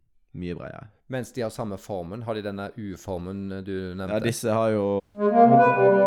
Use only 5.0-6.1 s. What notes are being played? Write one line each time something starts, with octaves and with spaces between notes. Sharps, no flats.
G#3
A#3
C3
B4
G3
G3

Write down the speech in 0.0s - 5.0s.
Mye bredere. Mens de har samme formen? Har de denne U-formen du nevnte? Ja, disse har jo